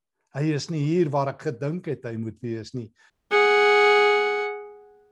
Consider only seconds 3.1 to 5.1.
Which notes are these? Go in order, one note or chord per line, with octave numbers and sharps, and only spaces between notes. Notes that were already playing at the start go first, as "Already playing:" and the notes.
G#4 F#5